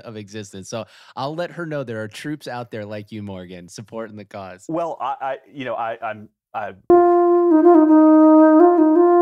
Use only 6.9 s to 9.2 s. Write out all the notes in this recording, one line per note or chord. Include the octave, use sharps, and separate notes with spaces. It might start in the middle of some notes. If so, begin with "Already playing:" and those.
Already playing: F4
D#4
F4
D#4
D#4
F4
D#4
F4